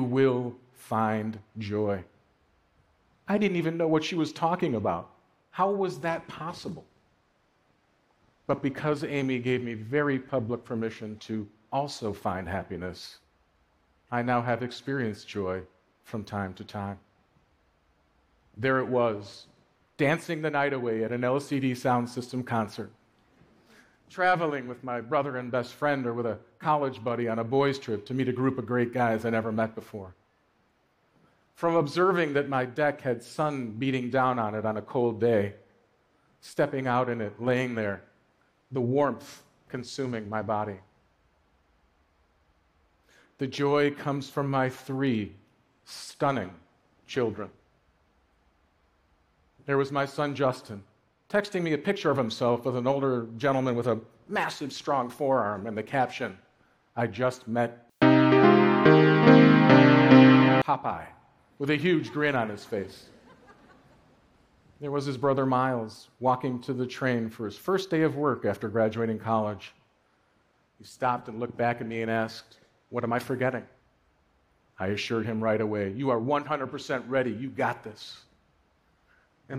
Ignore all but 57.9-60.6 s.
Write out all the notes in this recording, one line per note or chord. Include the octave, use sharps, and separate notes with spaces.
C3 D#4
G4
G#3 F4
D#3 G4
A#3
D#3 C4
C3 D4
C3 C4